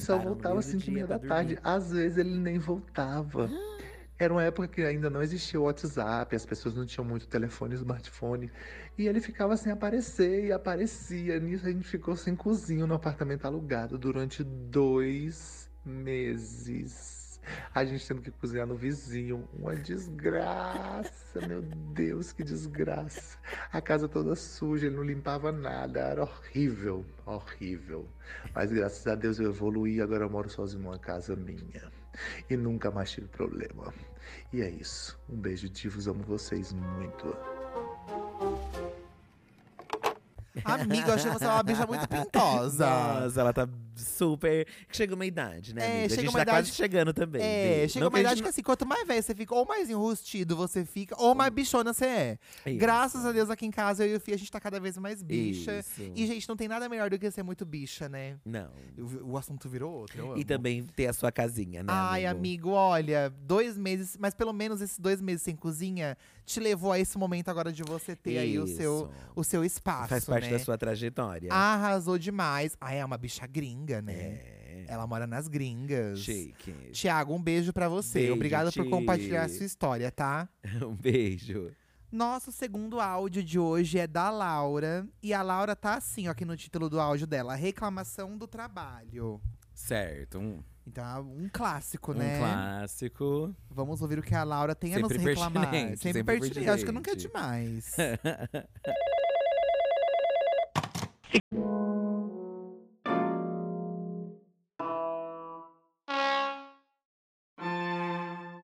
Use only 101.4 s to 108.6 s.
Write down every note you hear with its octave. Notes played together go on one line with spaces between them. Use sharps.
G#3 A3 F4 B4
F#3
F3 F#3 G#3 A#3 C#4 D5
E3
C#4
F3 A5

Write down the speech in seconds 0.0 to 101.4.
só voltava às cinco e meia da tarde. Às vezes ele nem voltava. Era uma época que ainda não existia o WhatsApp, as pessoas não tinham muito telefone smartphone. E ele ficava sem aparecer e aparecia. Nisso a gente ficou sem cozinha no apartamento alugado durante dois meses. A gente tendo que cozinhar no vizinho. Uma desgraça, meu Deus, que desgraça. A casa toda suja, ele não limpava nada. Era horrível, horrível. Mas graças a Deus eu evoluí, agora eu moro sozinho numa casa minha. E nunca mais tive problema. E é isso. Um beijo, divos, amo vocês muito. Amigo, eu achei você uma bicha muito pintosa. Nossa, ela tá super. Chega uma idade, né? É, amiga? chega a gente uma tá idade- quase chegando também. É, chega Não uma idade gente que assim, quanto mais velho você fica, ou mais enrustido você fica, ou mais bichona você é. Isso. Graças a Deus aqui em casa, eu e o Fih, a gente tá cada vez mais bicha. Isso. E, gente, não tem nada melhor do que ser muito bicha, né? Não. O, o assunto virou outro. E também ter a sua casinha, né? Ai, amigo, olha, dois meses, mas pelo menos esses dois meses sem cozinha te levou a esse momento agora de você ter aí o Isso. seu, o seu espaço. Faz parte né? da sua trajetória. Arrasou demais. Ah, é uma bicha gringa, né? É. Ela mora nas gringas. Chique. Tiago, um beijo pra você. Beijo, Obrigada por Ti. compartilhar a sua história, tá? um beijo. Nosso segundo áudio de hoje é da Laura. E a Laura tá assim, ó, aqui no título do áudio dela: Reclamação do trabalho. Certo, um, Então, é um clássico, um né? clássico. Vamos ouvir o que a Laura tem a nos Sempre reclamar. pertinente, sempre, sempre pertinente. Acho que nunca é pertinente. demais. Você